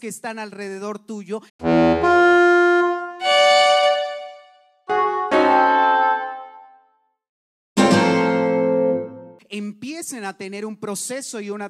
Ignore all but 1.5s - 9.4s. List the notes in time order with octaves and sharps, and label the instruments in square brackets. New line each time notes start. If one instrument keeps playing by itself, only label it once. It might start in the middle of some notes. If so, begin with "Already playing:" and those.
[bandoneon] E2
F4
[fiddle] D5 F#5
[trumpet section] F#4 [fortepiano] G#4
[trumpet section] C4 A4 G5 [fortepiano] C#4 D#4 F#4
[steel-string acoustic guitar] D2 C4 F4 A4 C#5 G5
A2 F3 A#3 C4 A4 C5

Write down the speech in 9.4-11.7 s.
empiecen a tener un proceso y una